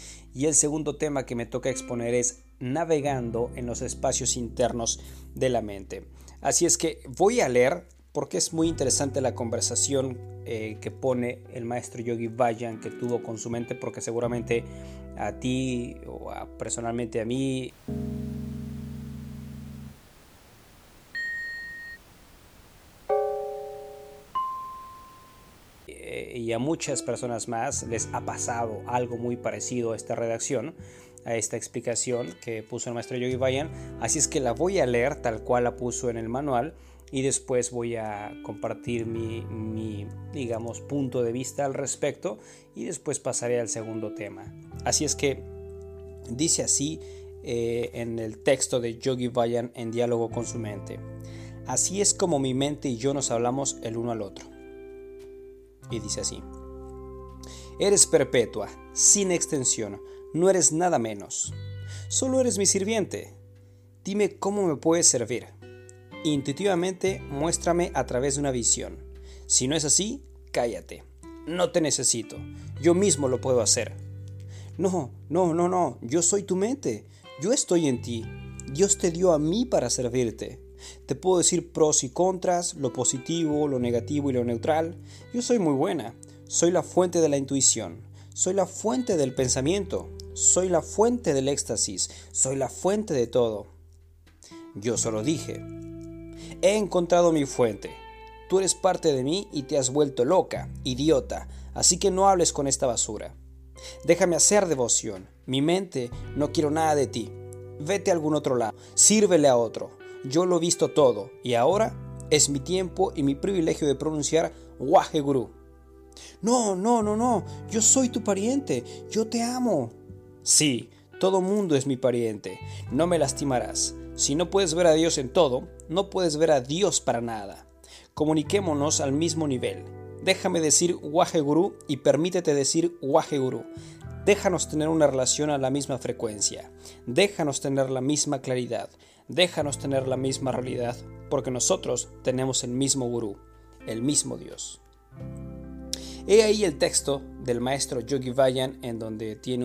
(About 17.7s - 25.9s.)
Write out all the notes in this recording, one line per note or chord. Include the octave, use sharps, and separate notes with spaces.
D#2 C#3 G#3 A#3
A#6
G#4 C#5 D5 G5
C6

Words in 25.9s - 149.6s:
eh, y a muchas personas más les ha pasado algo muy parecido a esta redacción, a esta explicación que puso el maestro Yogi Vayan. Así es que la voy a leer tal cual la puso en el manual y después voy a compartir mi, digamos, punto de vista al respecto y después pasaré al segundo tema. Así es que dice así eh, en el texto de Yogi Vayan en diálogo con su mente. Así es como mi mente y yo nos hablamos el uno al otro. Y dice así. Eres perpetua, sin extensión, no eres nada menos. Solo eres mi sirviente. Dime cómo me puedes servir. Intuitivamente muéstrame a través de una visión. Si no es así, cállate. No te necesito. Yo mismo lo puedo hacer. No, no, no, no. Yo soy tu mente. Yo estoy en ti. Dios te dio a mí para servirte. Te puedo decir pros y contras, lo positivo, lo negativo y lo neutral. Yo soy muy buena. Soy la fuente de la intuición. Soy la fuente del pensamiento. Soy la fuente del éxtasis. Soy la fuente de todo. Yo solo dije, He encontrado mi fuente. Tú eres parte de mí y te has vuelto loca, idiota, así que no hables con esta basura. Déjame hacer devoción. Mi mente no quiero nada de ti. Vete a algún otro lado. Sírvele a otro. Yo lo he visto todo y ahora es mi tiempo y mi privilegio de pronunciar Waje Guru. No, no, no, no. Yo soy tu pariente. Yo te amo. Sí, todo mundo es mi pariente. No me lastimarás. Si no puedes ver a Dios en todo, no puedes ver a Dios para nada. Comuniquémonos al mismo nivel. Déjame decir Waje Guru y permítete decir Waje Guru. Déjanos tener una relación a la misma frecuencia. Déjanos tener la misma claridad. Déjanos tener la misma realidad, porque nosotros tenemos el mismo gurú, el mismo Dios. He ahí el texto del maestro Yogi Vayan en donde tiene